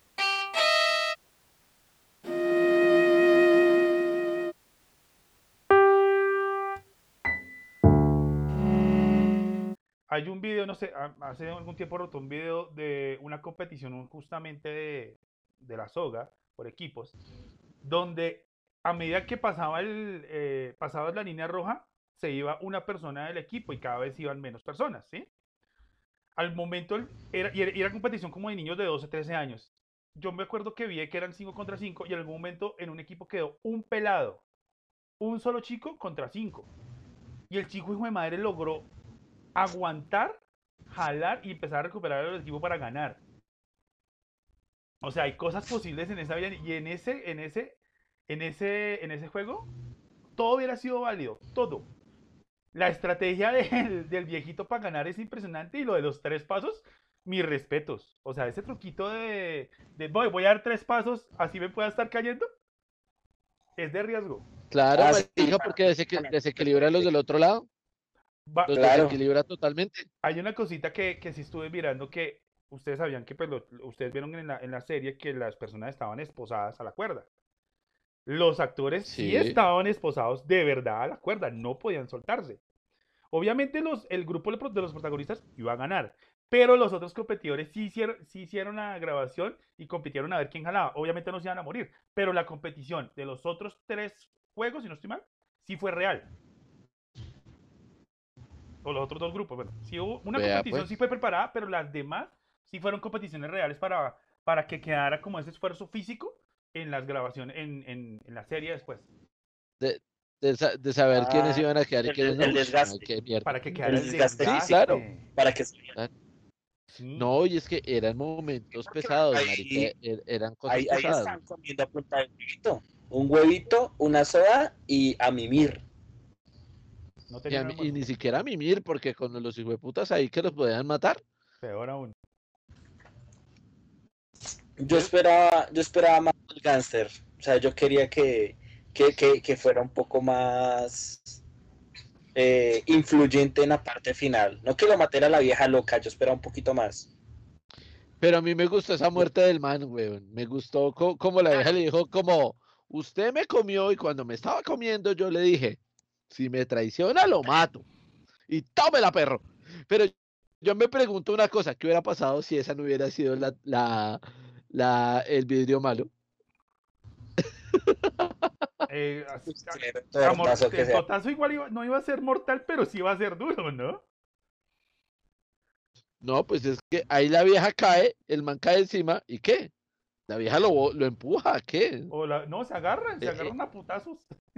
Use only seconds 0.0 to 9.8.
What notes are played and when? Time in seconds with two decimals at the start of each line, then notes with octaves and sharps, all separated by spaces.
0.18 G4
0.54 D#5 E5
2.29 F4 D#5
5.70 G4
7.25 B6
7.84 D2
8.54 F#3 G#3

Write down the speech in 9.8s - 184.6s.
Hay un video, no sé, ha- hace algún tiempo rotó un video de una competición justamente de, de la soga por equipos, donde a medida que pasaba el, eh, pasabas la línea roja, se iba una persona del equipo y cada vez iban menos personas, ¿sí? Al momento era, y era, era competición como de niños de 12, 13 años. Yo me acuerdo que vi que eran 5 contra 5 y en algún momento en un equipo quedó un pelado, un solo chico contra 5. Y el chico hijo de madre logró aguantar, jalar y empezar a recuperar el equipo para ganar. O sea, hay cosas posibles en esa vida y en ese, en ese, en ese, en ese juego, todo hubiera sido válido, todo. La estrategia del, del viejito para ganar es impresionante y lo de los tres pasos, mis respetos. O sea, ese truquito de, de voy, voy a dar tres pasos, así me pueda estar cayendo, es de riesgo. Claro, Ah, sí, marica, porque desequi- desequilibra a los del otro lado, Va- los Claro. desequilibra totalmente. Hay una cosita que, que sí estuve mirando que ustedes sabían que, pues, lo- ustedes vieron en la, en la serie que las personas estaban esposadas a la cuerda. Los actores sí. Sí. estaban esposados de verdad a la cuerda, no podían soltarse. Obviamente los, el grupo de los protagonistas iba a ganar, pero los otros competidores sí hicieron, sí hicieron la grabación y compitieron a ver quién jalaba. Obviamente no se iban a morir, pero la competición de los otros tres juegos, si no estoy mal, sí fue real. O los otros dos grupos, bueno, sí hubo una Vea, competición pues. sí fue preparada, pero las demás sí fueron competiciones reales para, para que quedara como ese esfuerzo físico en las grabaciones, en, en, en la serie después. De, de saber quiénes Ah, iban a quedar y el- quiénes no. el desgaste. Ay, qué mierda. Para que quedara el desgaste desgaste. claro. para que se Sí. No, y es que eran momentos Porque pesados, ahí- marica, er- eran cosas ahí, ahí pesadas. están comiendo a punta de huevito. Un huevito, una soda y a mimir. No Y, ni siquiera a mimir, porque con los hijueputas ahí que los podían matar. Peor aún. Yo esperaba, yo esperaba más del gánster. O sea, yo quería que, que, que, que fuera un poco más eh, influyente en la parte final. No que lo matara la vieja loca, yo esperaba un poquito más. Pero a mí me gustó esa muerte del man, weón. Me gustó co- como la vieja le dijo, como, usted me comió y cuando me estaba comiendo yo le dije, si me traiciona lo mato. Y tómela, perro. Pero yo me pregunto una cosa, ¿qué hubiera pasado si esa no hubiera sido la, la, la, el vidrio malo? Eh, que el igual iba- no iba a ser mortal, pero sí iba a ser duro, ¿no? No, pues es que ahí la vieja cae, el man cae encima, ¿y qué? La vieja lo, lo empuja, ¿qué? O la- no, se agarran, se Eh, agarran a putazos.